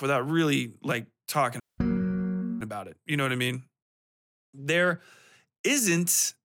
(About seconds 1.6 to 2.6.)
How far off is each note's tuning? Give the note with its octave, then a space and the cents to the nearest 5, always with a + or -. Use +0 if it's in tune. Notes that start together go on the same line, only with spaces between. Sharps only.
F#3 +0 A#3 +0